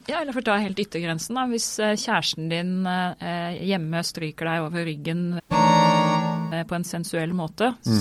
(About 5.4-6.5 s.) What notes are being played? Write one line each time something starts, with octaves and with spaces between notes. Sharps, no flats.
D#3 E3 A3 D4 C#5 A#5